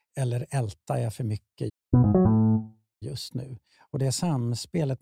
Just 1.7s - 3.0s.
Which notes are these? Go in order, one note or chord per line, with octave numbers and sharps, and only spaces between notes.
B2
G#2
F#3
A2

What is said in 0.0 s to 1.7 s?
eller ältar jag för mycket